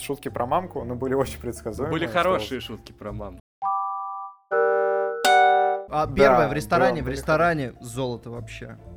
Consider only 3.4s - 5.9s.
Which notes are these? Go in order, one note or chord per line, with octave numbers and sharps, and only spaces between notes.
G5 B5 D6
G3 A#4 E6 F#6
G3 F#5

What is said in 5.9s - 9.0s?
А Да, первое в ресторане, да, в ресторане золото вообще.